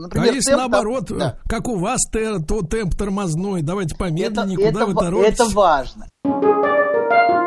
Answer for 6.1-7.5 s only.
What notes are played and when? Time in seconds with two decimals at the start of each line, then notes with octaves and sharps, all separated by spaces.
6.25 C#4
6.42 G#4
6.63 D5
6.78 D5
6.94 A#4
7.11 F5
7.29 F4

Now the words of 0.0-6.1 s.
Например, а если темп там- наоборот, да. как у вас то темп тормозной, давайте это, помедленнее, это куда вы ва- торопитесь? это важно.